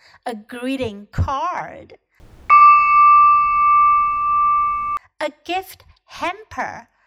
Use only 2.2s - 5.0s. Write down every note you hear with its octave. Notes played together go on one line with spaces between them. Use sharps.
D6 C#7